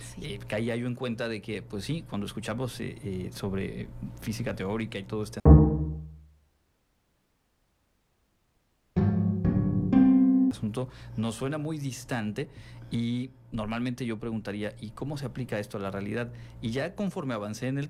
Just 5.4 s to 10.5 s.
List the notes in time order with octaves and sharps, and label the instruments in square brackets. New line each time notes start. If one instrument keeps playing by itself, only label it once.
[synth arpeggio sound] D2 D#3
[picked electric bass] G#2 F3 F#3
D1 G2 A#2 F#3
G3 B3 C4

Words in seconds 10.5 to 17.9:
asunto, nos suena muy distante y normalmente yo preguntaría, ¿y cómo se aplica esto a la realidad? Y ya conforme avancé en el